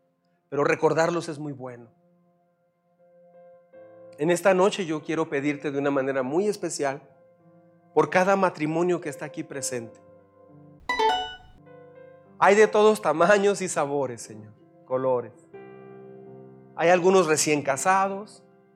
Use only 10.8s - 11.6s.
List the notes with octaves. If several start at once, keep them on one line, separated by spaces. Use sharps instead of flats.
B5
A4
F#5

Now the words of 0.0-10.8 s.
pero recordarlos es muy bueno. En esta noche yo quiero pedirte de una manera muy especial por cada matrimonio que está aquí presente.